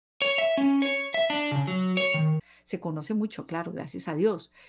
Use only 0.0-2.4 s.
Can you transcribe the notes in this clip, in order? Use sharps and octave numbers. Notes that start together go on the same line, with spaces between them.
C#5
E5
C#4
C#5
E5
D4
C#3
F#3
C#5
D#3